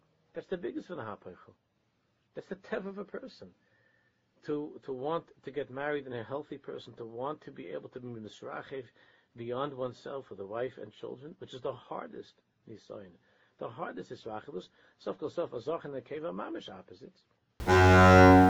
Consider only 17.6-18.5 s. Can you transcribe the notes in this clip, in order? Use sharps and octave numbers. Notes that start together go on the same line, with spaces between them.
F#2